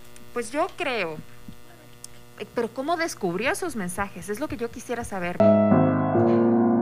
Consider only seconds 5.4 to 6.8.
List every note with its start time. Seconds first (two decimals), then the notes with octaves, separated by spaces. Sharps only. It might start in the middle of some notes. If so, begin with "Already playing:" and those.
Already playing: G#2 E5
5.71 G#1
6.15 A#2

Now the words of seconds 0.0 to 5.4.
Pues yo creo. eh, Pero ¿cómo descubrió esos mensajes? Es lo que yo quisiera saber.